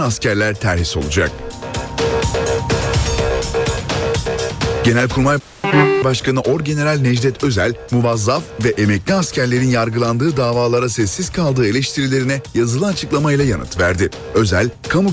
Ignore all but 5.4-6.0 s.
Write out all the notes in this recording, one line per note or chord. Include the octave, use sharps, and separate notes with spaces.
G3
D3 F#3 G4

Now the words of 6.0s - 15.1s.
Başkanı Orgeneral Necdet Özel, muvazzaf ve emekli askerlerin yargılandığı davalara sessiz kaldığı eleştirilerine yazılı açıklamayla yanıt verdi. Özel, kamu